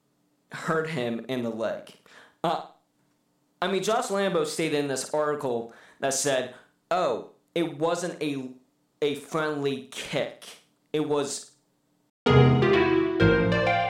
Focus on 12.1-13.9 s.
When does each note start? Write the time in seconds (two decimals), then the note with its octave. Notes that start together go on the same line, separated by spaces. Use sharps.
12.26 E2 C3 D#3 G#3 B3 G#4 A#4
12.62 F4 G4
12.73 E4 F#4
13.20 A1 A2 F3 A#4 C5
13.52 C5 D5
13.66 F5 G5